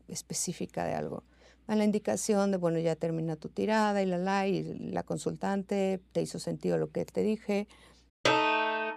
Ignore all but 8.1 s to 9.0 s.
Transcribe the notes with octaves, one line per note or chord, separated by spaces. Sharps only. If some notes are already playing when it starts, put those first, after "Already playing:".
A3 D#4